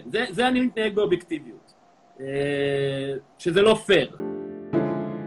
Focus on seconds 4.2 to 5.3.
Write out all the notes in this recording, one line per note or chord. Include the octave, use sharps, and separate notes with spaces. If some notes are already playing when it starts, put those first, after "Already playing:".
Already playing: F3 A3 D4 G4
D3 F3 G#3 C#4 E4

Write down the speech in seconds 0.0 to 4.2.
זה, זה אני מתנהג באובייקטיביות. אה, שזה לא פייר.